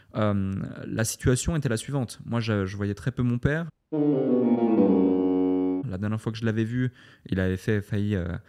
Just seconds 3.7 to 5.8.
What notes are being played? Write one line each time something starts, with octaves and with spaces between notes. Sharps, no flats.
D#3
D3
C3
B2
A#2
A#2
A2
G2
F#2